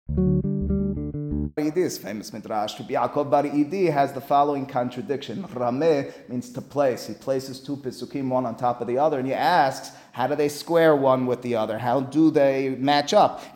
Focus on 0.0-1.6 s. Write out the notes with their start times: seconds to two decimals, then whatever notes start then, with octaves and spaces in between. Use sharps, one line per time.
0.09 D2
0.17 F#3
0.26 D3
0.44 D3 G3
0.61 D2
0.70 G3
0.79 D2
0.97 D3
1.14 D3
1.31 D2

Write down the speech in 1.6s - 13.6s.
Idi is famous midrash. Rabbi Yaakov Bar Idi has the following contradiction. Rameh means to place. He places two pisukim one on top of the other, and he asks, how do they square one with the other? How do they match up?